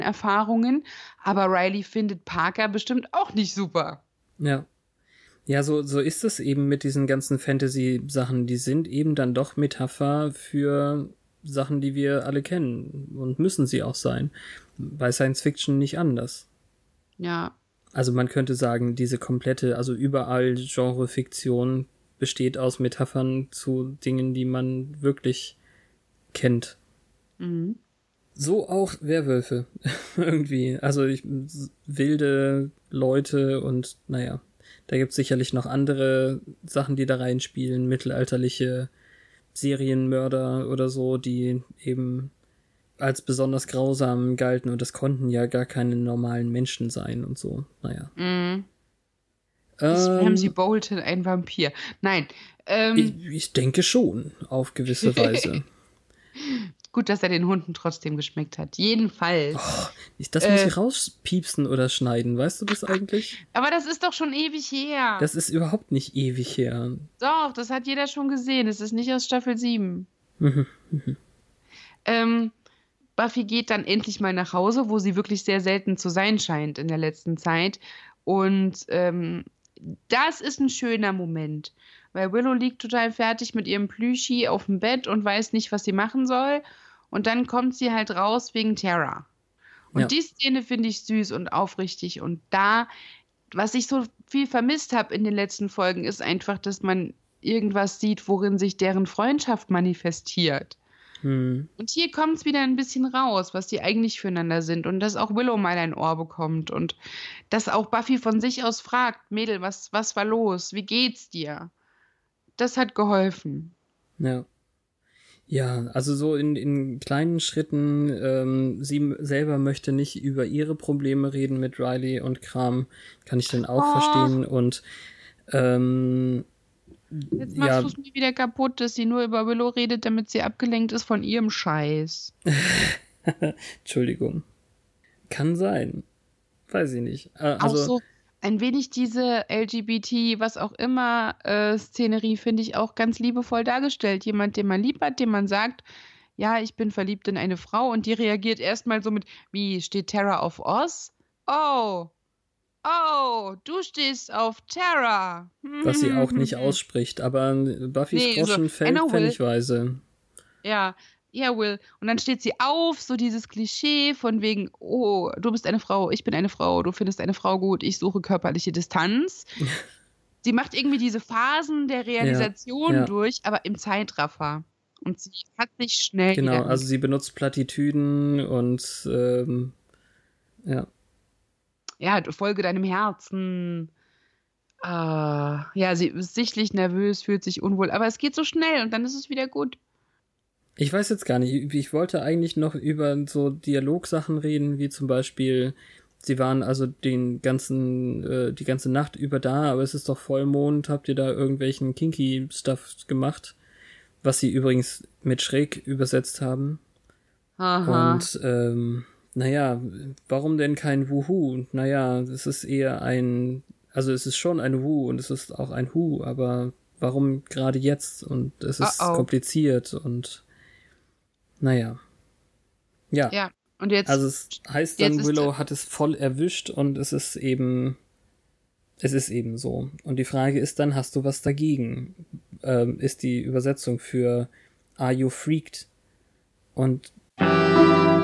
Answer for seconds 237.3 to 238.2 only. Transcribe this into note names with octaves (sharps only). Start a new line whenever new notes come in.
F#2 E3 G4
E4